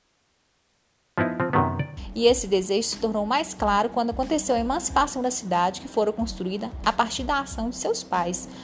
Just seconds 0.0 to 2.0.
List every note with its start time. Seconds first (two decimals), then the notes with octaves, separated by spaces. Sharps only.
1.18 F3 B3 D#4 E4
1.40 F3 C4
1.53 F#2 C3 D#3 F#3 B3
1.79 D5